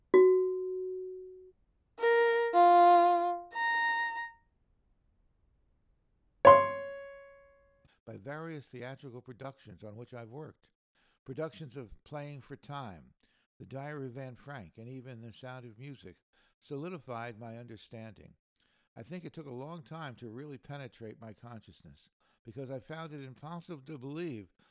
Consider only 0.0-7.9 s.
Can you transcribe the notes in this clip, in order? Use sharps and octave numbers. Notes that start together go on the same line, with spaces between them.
F#4
A#4
F4
A#5
C#5 C6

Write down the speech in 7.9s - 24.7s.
by various theatrical productions on which I've worked. Productions of Playing for Time, The Diary of Anne Frank, and even The Sound of Music solidified my understanding. I think it took a long time to really penetrate my consciousness because I found it impossible to believe